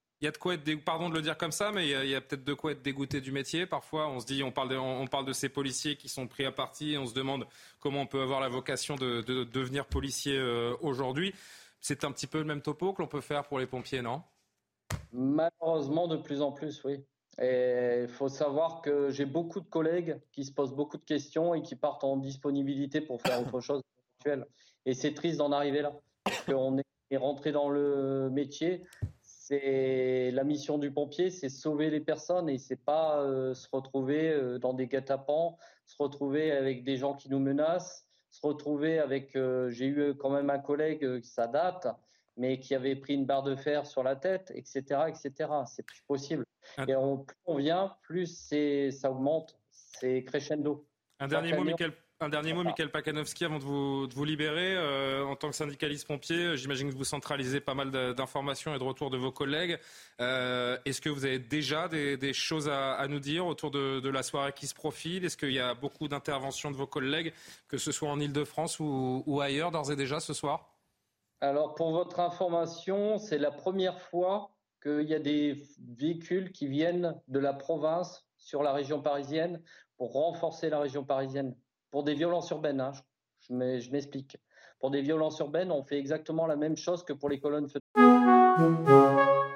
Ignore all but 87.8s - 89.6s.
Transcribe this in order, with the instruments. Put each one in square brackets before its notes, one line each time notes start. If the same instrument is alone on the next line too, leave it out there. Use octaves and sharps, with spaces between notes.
[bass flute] B3 [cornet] G#4
[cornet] F#4
[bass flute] E3
[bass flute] C#3 [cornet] G#4
[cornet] C#5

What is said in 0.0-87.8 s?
Il y a de quoi être pardon de le dire comme ça, mais il y a, peut-être de quoi être dégoûté du métier. Parfois, on se dit, on parle, de, on, parle de ces policiers qui sont pris à partie, et on se demande comment on peut avoir la vocation de, devenir policier euh, aujourd'hui. C'est un petit peu le même topo que l'on peut faire pour les pompiers, non? Malheureusement, de plus en plus, oui. Et il faut savoir que j'ai beaucoup de collègues qui se posent beaucoup de questions et qui partent en disponibilité pour faire autre chose actuelle. Et c'est triste d'en arriver là. Parce qu'on est rentré dans le métier c'est la mission du pompier, c'est sauver les personnes et c'est pas euh, se retrouver euh, dans des guet-apens, se retrouver avec des gens qui nous menacent, se retrouver avec. Euh, j'ai eu quand même un collègue qui ça date, mais qui avait pris une barre de fer sur la tête, etc., etc. C'est plus possible. Et on, plus on vient, plus ça augmente, c'est crescendo. Un dernier mot, Michael. Un dernier mot, Michael Pakanowski, avant de vous, de vous libérer. Euh, en tant que syndicaliste pompier, j'imagine que vous centralisez pas mal d'informations et de retours de vos collègues. Euh, Est-ce que vous avez déjà des, des choses à, à, nous dire autour de, de, la soirée qui se profile? Est-ce qu'il y a beaucoup d'interventions de vos collègues, que ce soit en Ile-de-France ou, ou ailleurs, d'ores et déjà ce soir? Alors, pour votre information, c'est la première fois qu'il y a des véhicules qui viennent de la province sur la région parisienne pour renforcer la région parisienne pour des violences urbaines. Hein, je, m'explique. Pour des violences urbaines, on fait exactement la même chose que pour les colonnes feux